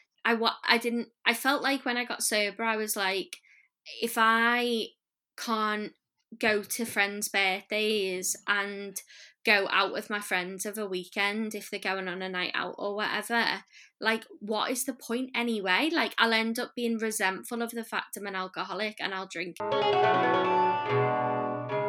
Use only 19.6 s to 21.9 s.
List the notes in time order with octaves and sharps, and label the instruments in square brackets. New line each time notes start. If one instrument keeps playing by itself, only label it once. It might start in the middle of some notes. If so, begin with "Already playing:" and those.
Already playing: [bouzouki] A2 G#3
C#4
G#4
F#4
A2 F#3 A3
C#4
B3
C#4
D4
B2 G#3
C#3 G#3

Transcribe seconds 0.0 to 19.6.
I what I didn't I felt like when I got sober I was like if I can't go to friends' birthdays and go out with my friends of a weekend if they're going on a night out or whatever, like what is the point anyway? Like I'll end up being resentful of the fact I'm an alcoholic and I'll drink